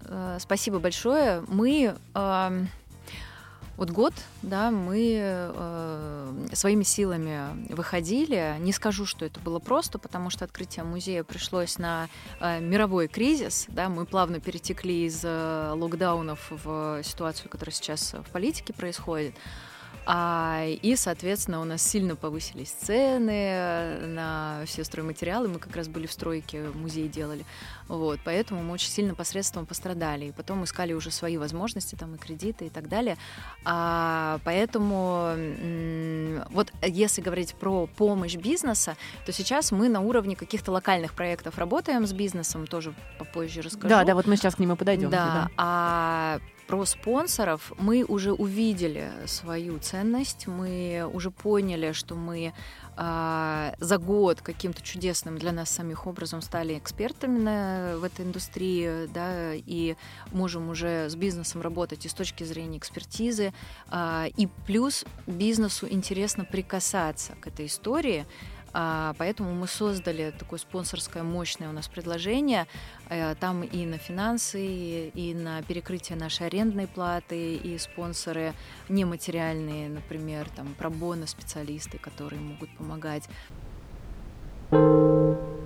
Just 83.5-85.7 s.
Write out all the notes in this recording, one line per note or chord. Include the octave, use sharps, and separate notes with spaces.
D#3 A4 C5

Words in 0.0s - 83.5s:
Э, спасибо большое. Мы вот год, да, мы э, своими силами выходили. Не скажу, что это было просто, потому что открытие музея пришлось на э, мировой кризис. Да, мы плавно перетекли из э, локдаунов в ситуацию, которая сейчас в политике происходит. А, и, соответственно, у нас сильно повысились цены на все стройматериалы. Мы как раз были в стройке, музей делали. Вот, поэтому мы очень сильно посредством пострадали. И потом искали уже свои возможности, там и кредиты и так далее. А, поэтому вот если говорить про помощь бизнеса, то сейчас мы на уровне каких-то локальных проектов работаем с бизнесом, тоже попозже расскажу. Да, да, вот мы сейчас к нему подойдем. Да, да. а про спонсоров. Мы уже увидели свою ценность, мы уже поняли, что мы а, за год каким-то чудесным для нас самих образом стали экспертами на, в этой индустрии, да, и можем уже с бизнесом работать и с точки зрения экспертизы, а, и плюс бизнесу интересно прикасаться к этой истории, поэтому мы создали такое спонсорское мощное у нас предложение. Э, там и на финансы, и на перекрытие нашей арендной платы, и спонсоры нематериальные, например, там пробоны специалисты, которые могут помогать